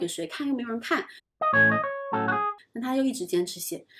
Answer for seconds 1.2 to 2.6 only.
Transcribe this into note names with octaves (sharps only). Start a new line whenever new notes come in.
D#5
A2 E3 A3 C#4 C#5
D#5
C#5
A2 F#3 C#4 A4
F#4
G#4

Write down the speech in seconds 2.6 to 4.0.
那他又一直坚持写。